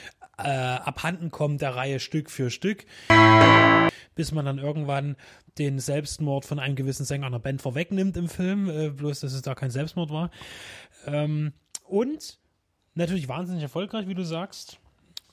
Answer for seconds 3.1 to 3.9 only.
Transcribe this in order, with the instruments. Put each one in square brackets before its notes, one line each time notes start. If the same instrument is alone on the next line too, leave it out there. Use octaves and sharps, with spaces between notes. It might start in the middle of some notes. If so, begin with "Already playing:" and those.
Already playing: [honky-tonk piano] A2 [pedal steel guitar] E4
[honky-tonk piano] A1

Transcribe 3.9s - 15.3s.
bis man dann irgendwann den Selbstmord von einem gewissen Sänger einer Band vorwegnimmt im Film, äh, bloß dass es da kein Selbstmord war. Ähm, und natürlich wahnsinnig erfolgreich, wie du sagst